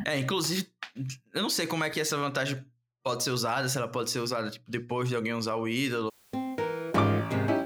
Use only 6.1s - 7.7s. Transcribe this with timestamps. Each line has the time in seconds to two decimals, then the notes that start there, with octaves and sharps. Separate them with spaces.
6.33 C4
6.58 E3 A#4
6.94 A1 G#2 D#3 C#4 F4 D6
7.31 G#2 C3 D#3
7.48 C#4 D#4 E4 G4